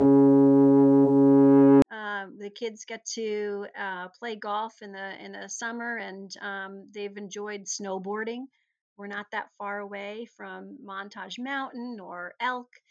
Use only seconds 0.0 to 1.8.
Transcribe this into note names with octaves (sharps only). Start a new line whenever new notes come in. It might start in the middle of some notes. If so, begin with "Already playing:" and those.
Already playing: C#3
C#3